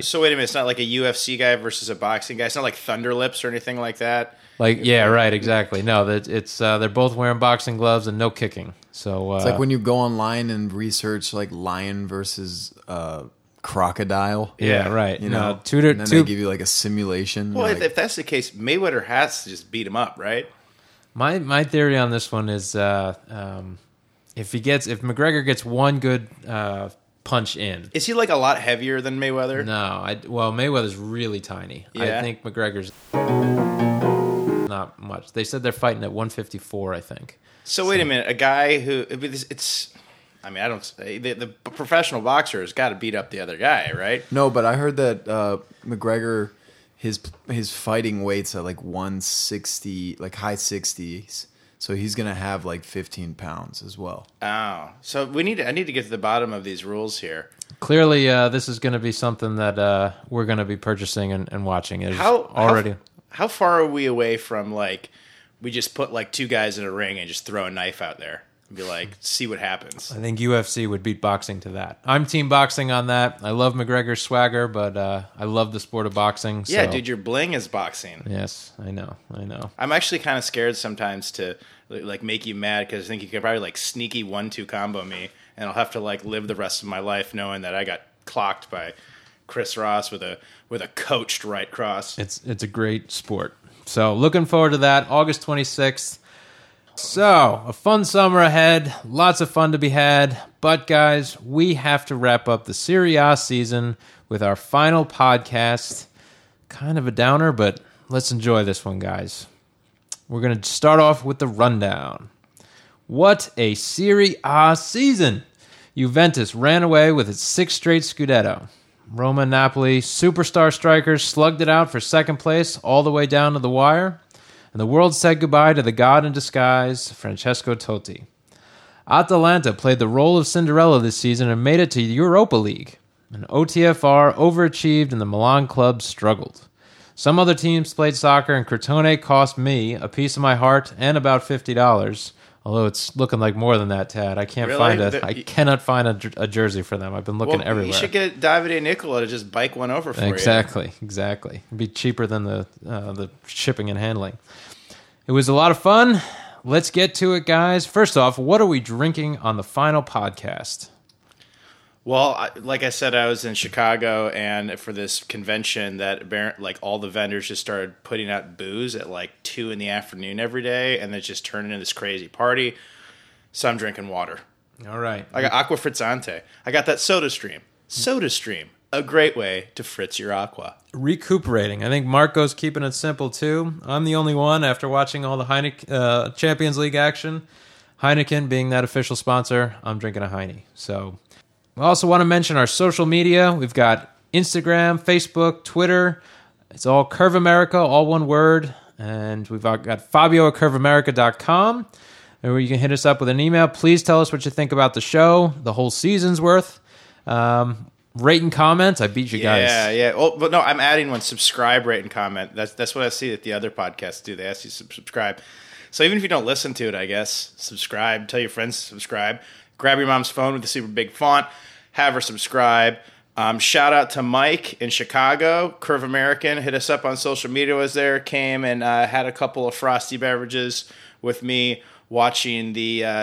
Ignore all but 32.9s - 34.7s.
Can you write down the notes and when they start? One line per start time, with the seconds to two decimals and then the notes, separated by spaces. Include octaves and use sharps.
33.13 C#3 G#3 D#4 A#4 C#5
33.28 B2
33.42 B2
33.57 A#2 F3 A#3 F4
33.79 A#2
34.01 B2 F3 G#3 B3 F4 A#4
34.47 D#3 G#3